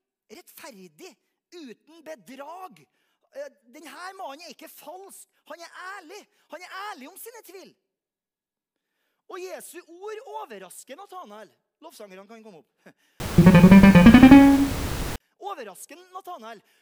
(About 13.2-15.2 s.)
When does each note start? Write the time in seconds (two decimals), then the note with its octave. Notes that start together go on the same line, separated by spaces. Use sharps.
13.38 F3
13.46 F#3
13.54 F3
13.63 F#3
13.71 G3
13.83 G3
13.95 F3
14.06 A#3
14.14 B3
14.23 C4
14.31 C#4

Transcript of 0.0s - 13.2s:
rettferdig, uten bedrag. Eh, Denne mannen er ikke falsk. Han er ærlig. Han er ærlig om sine tvil. Og Jesu ord overrasker Natanael. Lovsangerne kan komme opp.